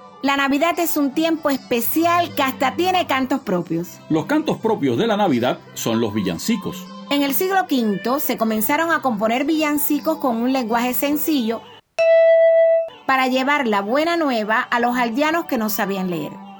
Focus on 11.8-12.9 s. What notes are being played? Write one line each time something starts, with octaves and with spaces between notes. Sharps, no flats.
E5